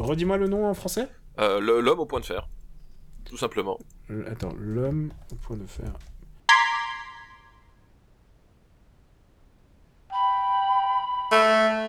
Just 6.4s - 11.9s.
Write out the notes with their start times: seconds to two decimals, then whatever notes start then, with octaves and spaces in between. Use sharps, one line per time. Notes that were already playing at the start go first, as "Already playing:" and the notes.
6.49 A#5 C6 D6 G#6 B6
10.12 G5 B5
11.32 A3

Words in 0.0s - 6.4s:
Redis-moi le nom en français Euh, l'homme au point de fer, tout simplement. Attends, l'homme au point de fer.